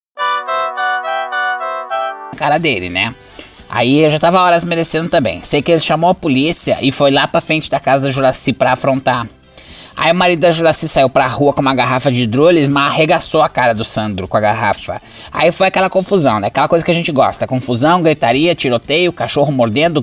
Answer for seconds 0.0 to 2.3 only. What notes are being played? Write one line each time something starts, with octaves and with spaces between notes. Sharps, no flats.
B3 F#4 B4 D5
C5 E5
D5 F#5
E5 G5
D5 F#5
C5 E5
A3 D4 G4 E5 G5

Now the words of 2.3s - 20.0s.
cara dele, né? Aí eu já tava horas merecendo também. Sei que ele chamou a polícia e foi lá pra frente da casa da Juraci pra afrontar. Aí o marido da Juraci saiu pra rua com uma garrafa de droles, mas arregaçou a cara do Sandro com a garrafa. Aí foi aquela confusão, né? Aquela coisa que a gente gosta. Confusão, gritaria, tiroteio, cachorro mordendo,